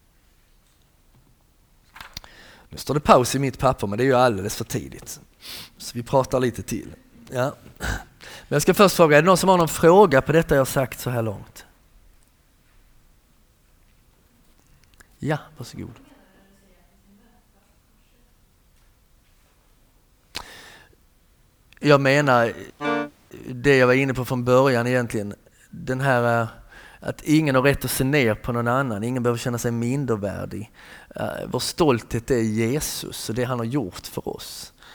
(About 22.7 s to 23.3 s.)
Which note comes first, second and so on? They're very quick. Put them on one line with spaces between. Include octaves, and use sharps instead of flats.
D3 D4 A#3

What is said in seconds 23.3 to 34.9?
det jag var inne på från början egentligen. Den här eh, att ingen har rätt att se ner på någon annan, ingen behöver känna sig mindervärdig. Eh, vår stolthet är Jesus och det han har gjort för oss.